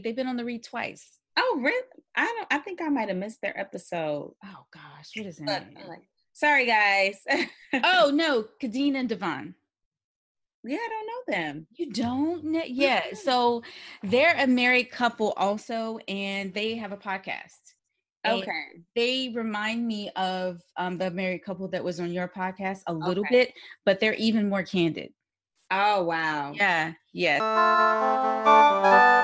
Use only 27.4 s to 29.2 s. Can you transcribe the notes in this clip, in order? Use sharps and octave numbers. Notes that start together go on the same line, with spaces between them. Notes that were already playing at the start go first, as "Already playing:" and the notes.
Already playing: A3 E6
F4
A3
C4
A3
D4 D6
G3
G#5
B3 A5